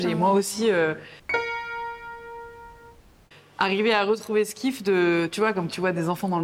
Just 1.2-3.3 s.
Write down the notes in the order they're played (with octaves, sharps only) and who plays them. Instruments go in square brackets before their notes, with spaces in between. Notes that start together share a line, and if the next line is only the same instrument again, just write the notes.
[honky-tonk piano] A#4 C#7